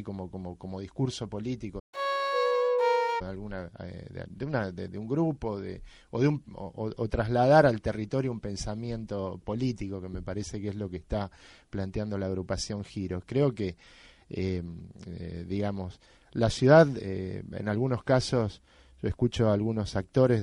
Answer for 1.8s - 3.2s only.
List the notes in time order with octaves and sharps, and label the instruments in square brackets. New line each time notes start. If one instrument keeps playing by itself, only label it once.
[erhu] C#5
[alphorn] B4
[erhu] A#4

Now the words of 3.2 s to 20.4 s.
de alguna eh, de, una de, un grupo de o de un o, trasladar al territorio un pensamiento político que me parece que es lo que está planteando la agrupación Giros creo que eh, eh, digamos la ciudad en algunos casos yo escucho a algunos actores